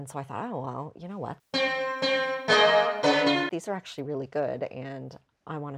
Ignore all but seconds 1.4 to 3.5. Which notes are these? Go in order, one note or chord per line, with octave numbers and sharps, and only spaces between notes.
C4
C4
G#3 A#3 D#5
C#3 B4
F4